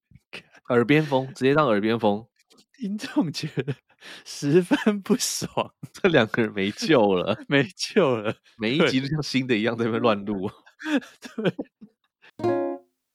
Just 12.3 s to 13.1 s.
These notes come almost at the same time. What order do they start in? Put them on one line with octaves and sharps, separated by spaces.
D#4 F4 C#4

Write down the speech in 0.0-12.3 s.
耳边风直接当耳边风，听众觉得十分不爽， 这两个人没救了，没救了，每一集都像新的一样在那边乱录，对，